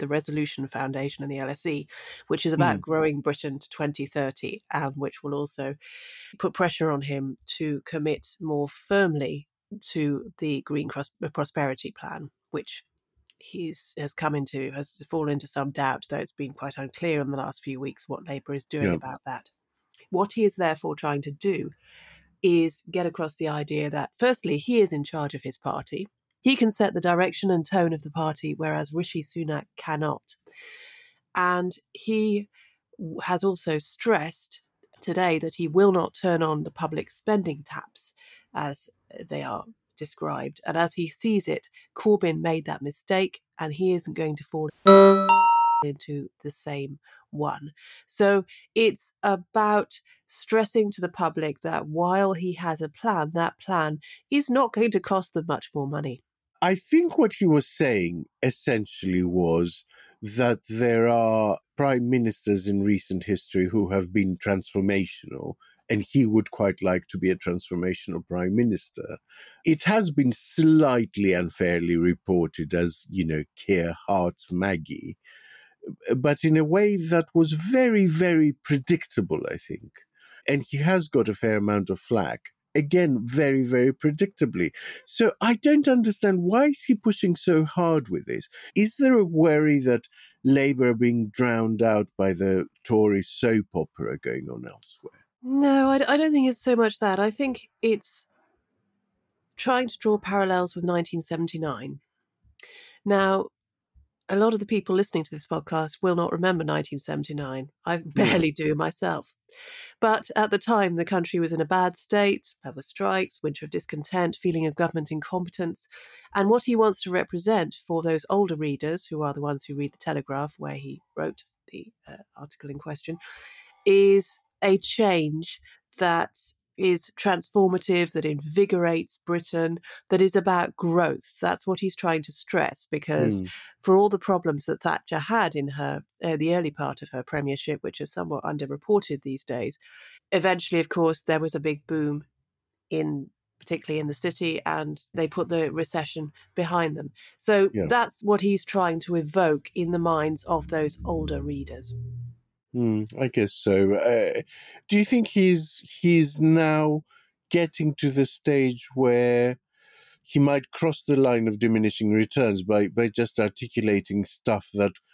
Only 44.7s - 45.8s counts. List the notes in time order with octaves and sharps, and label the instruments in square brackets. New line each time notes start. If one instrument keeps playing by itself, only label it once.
[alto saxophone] G3 [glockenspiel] E6
[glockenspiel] A#5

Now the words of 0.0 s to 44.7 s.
the Resolution Foundation and the LSE, which is about mm. growing Britain to 2030 and which will also put pressure on him to commit more firmly to the Green Prosperity Plan, which he's has come into has fallen into some doubt, though it's been quite unclear in the last few weeks what Labour is doing yeah. about that. What he is therefore trying to do is get across the idea that firstly he is in charge of his party he can set the direction and tone of the party, whereas Rishi Sunak cannot. And he has also stressed today that he will not turn on the public spending taps as they are described. And as he sees it, Corbyn made that mistake and he isn't going to fall